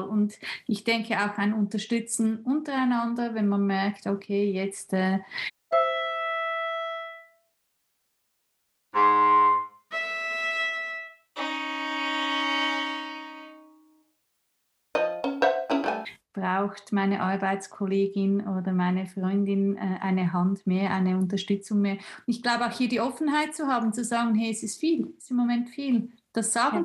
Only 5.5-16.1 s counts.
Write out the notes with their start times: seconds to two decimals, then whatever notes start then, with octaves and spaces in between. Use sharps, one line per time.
5.73 C5 E5 E6
8.94 G#2 C6
9.92 E5
11.36 C#4 D#4
14.95 F3 D#5
15.24 C#4
15.42 C5 E5 F#5
15.70 C#4 E4 G#4
15.84 G3 A3 G#5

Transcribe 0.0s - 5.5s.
Und ich denke auch ein Unterstützen untereinander, wenn man merkt, okay, jetzt äh,